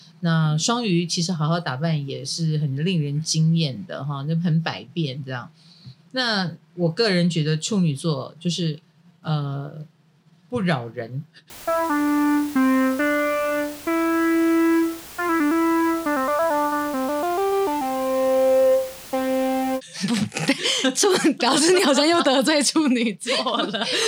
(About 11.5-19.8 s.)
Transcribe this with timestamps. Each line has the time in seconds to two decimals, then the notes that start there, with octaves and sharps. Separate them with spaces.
11.67 E4
11.90 D4
12.55 C4
12.99 D4
13.87 E4
15.18 F4
15.29 E4
15.40 D4
15.51 E4
16.06 D4
16.16 C4
16.28 D4
16.39 E4
16.50 D4
16.72 D4
16.94 C4
17.09 D4
17.23 F4
17.38 G4
17.52 G4
17.67 D4
17.81 C4
19.13 C4